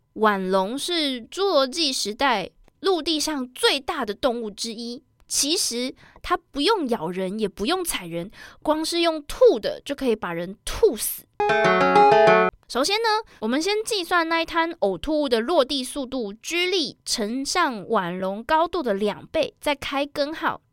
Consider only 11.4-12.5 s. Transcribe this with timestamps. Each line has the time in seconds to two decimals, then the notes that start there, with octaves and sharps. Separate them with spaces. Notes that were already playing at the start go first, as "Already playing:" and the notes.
Already playing: G#4
11.49 A3
11.64 F#3
11.81 C#4
11.95 G#4
12.11 A3
12.27 F#3